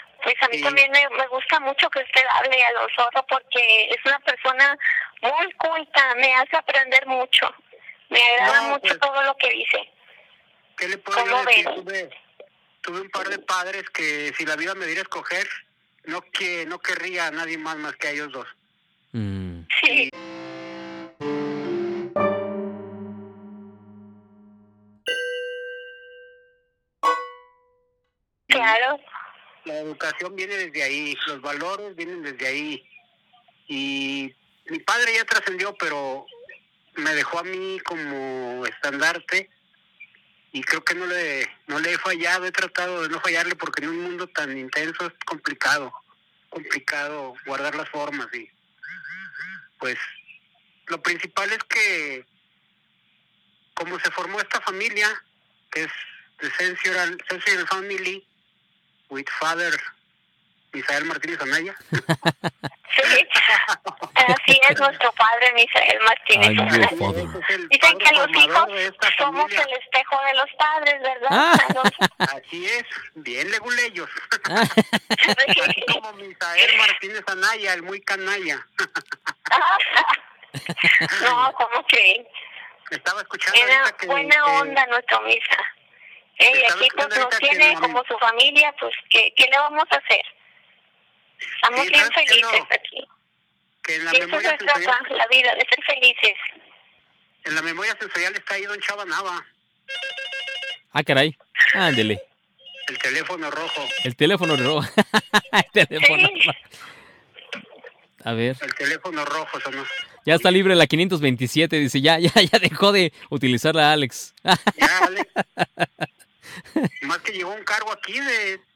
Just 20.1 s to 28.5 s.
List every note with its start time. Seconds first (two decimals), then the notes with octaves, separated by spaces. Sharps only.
20.13 E4 C5
21.21 C#2 D3 G3
21.65 F4
22.16 G#2 G3 D5 D6
25.06 B4 G6 F7 F#7
27.03 B4 B5 C#6